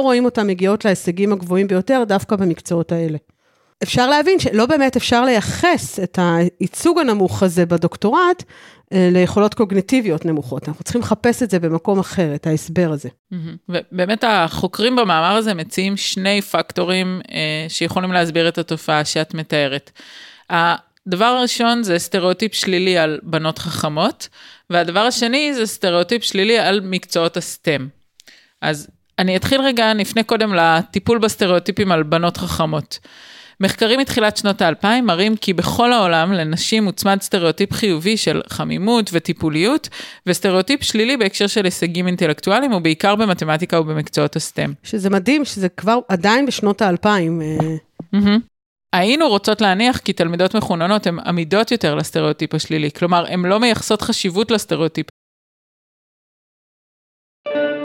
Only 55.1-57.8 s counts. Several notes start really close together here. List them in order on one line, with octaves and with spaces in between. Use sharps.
D5 A4 D4